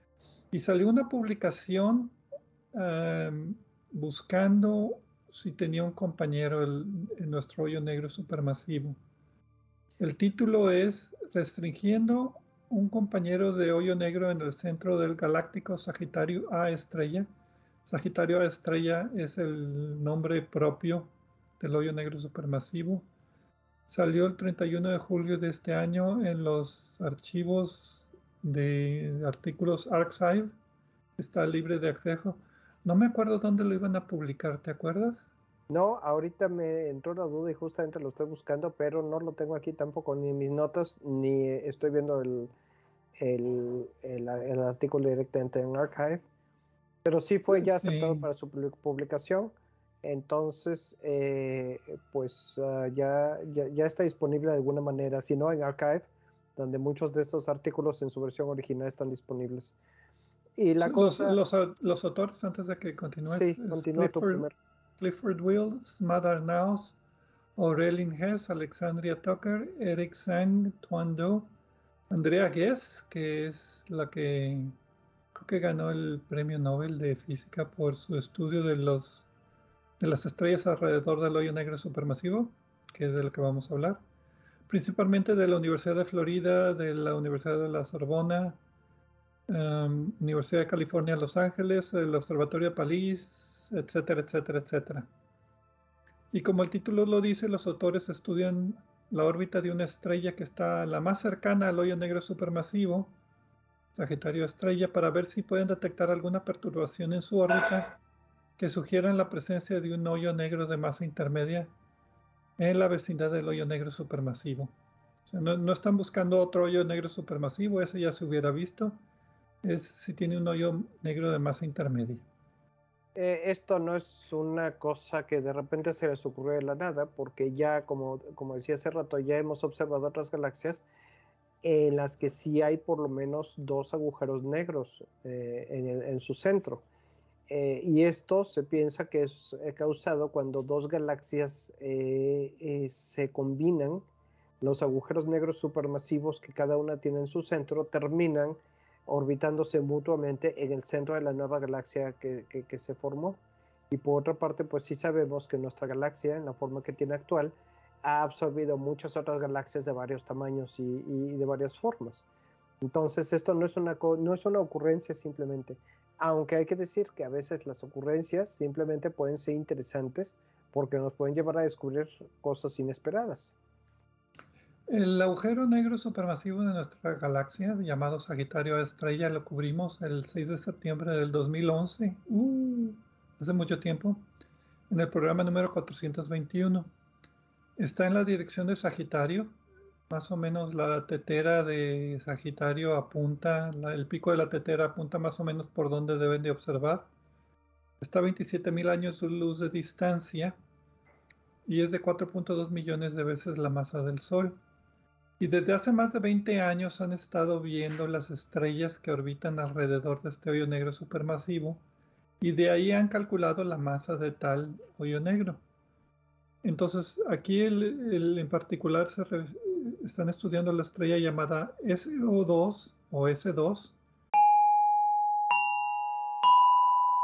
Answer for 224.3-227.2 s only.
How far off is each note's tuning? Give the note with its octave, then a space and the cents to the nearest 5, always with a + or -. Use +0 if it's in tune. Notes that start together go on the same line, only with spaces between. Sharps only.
G#5 +0
B5 -35
B5 +5